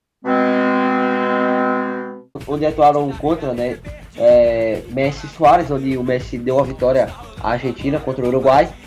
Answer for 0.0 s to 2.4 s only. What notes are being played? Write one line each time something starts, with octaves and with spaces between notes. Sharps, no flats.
B2 G#3 C4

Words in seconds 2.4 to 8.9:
Onde atuaram contra, né? É, Messi Soares, onde o Messi deu a vitória à Argentina contra o Uruguai.